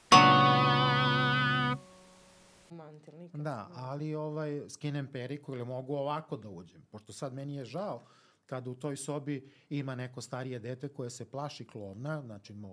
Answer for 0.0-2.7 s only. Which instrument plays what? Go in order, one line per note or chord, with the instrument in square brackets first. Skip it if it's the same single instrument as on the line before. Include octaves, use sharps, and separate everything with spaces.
[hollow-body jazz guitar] C#2 A#2 D4 [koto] F#3 [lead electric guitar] B3 [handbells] C#6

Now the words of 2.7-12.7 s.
mantil. Nikad. Da, ali ovaj, skinem periku ili mogu ovako da uđem, pošto sad meni je žao kada u toj sobi ima neko starije dete koje se plaši klovna, znači